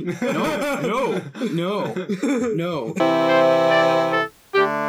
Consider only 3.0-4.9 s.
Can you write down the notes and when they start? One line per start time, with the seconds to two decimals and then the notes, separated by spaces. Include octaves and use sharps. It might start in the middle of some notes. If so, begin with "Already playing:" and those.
Already playing: C3 E3 C4 E4
3.29 C5
3.71 D5
4.13 A4
4.55 D3 A3 D4 G4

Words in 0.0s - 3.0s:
No, no, no, no.